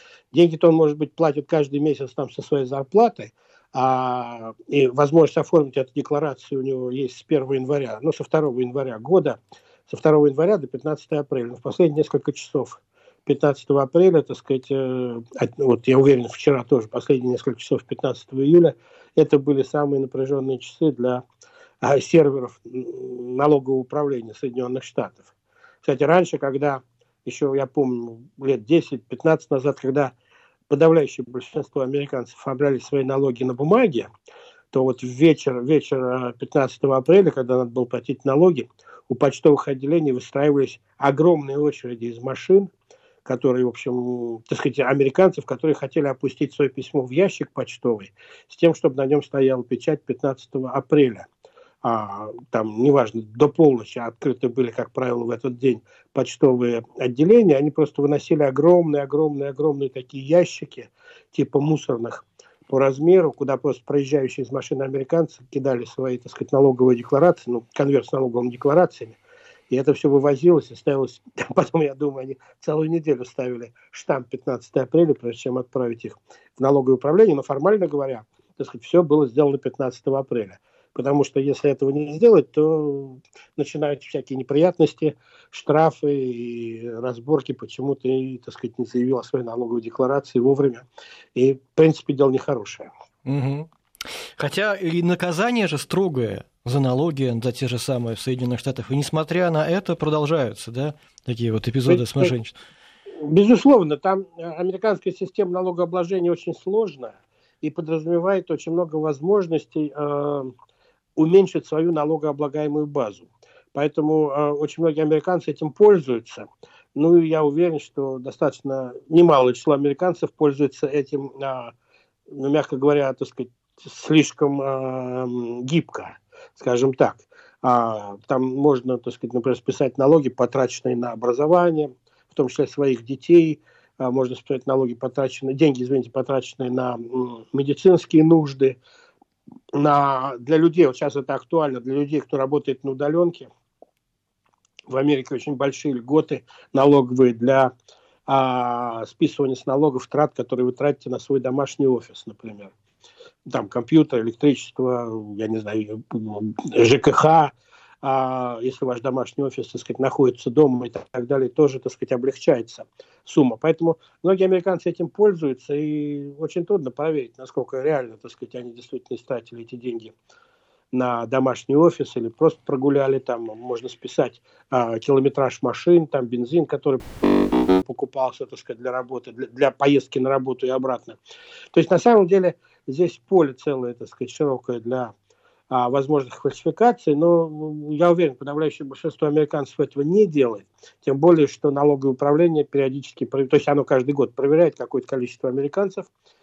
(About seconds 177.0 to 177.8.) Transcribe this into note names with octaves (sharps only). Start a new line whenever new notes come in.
G1
B1
F#2